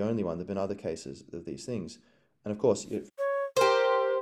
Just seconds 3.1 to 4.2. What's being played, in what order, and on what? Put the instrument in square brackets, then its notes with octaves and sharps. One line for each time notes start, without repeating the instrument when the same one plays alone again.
[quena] C#5
[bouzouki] G4 C5 [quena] A#4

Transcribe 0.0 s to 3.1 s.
only one. There've been other cases of these things, and of course,